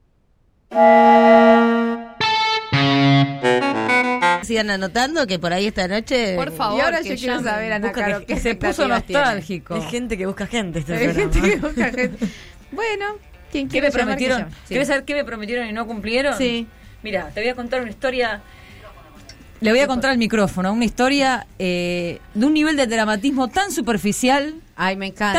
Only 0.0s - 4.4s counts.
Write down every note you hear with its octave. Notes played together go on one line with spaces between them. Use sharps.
A#3 E5 G#5
A4 A5
C#3
B2
C#4
A2
B3
B3
F3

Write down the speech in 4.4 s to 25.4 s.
sigan anotando que por ahí esta noche... Por favor, y ahora que yo quiero saber, Ana Caro, que- qué Se puso nostálgico. Hay gente que busca gente este Hay programa. gente que busca gente. Bueno, ¿quién ¿Qué quiere me prometieron? que. ¿Quieres saber qué me prometieron y no cumplieron? Sí. Mira, te voy a contar una historia. Le voy a contar al micrófono, una historia eh, de un nivel de dramatismo tan superficial, Ay, me encanta.